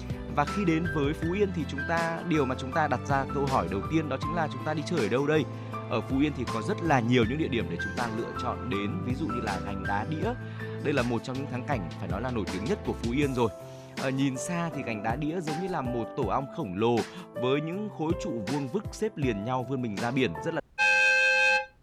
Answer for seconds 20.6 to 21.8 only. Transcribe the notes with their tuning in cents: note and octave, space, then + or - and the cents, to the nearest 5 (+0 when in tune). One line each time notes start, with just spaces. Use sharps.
C5 +0 G#5 +20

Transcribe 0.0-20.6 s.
Và khi đến với Phú Yên thì chúng ta điều mà chúng ta đặt ra câu hỏi đầu tiên đó chính là chúng ta đi chơi ở đâu đây? Ở Phú Yên thì có rất là nhiều những địa điểm để chúng ta lựa chọn đến, ví dụ như là gành đá đĩa. Đây là một trong những thắng cảnh phải nói là nổi tiếng nhất của Phú Yên rồi. Ở nhìn xa thì gành đá đĩa giống như là một tổ ong khổng lồ với những khối trụ vuông vức xếp liền nhau vươn mình ra biển rất là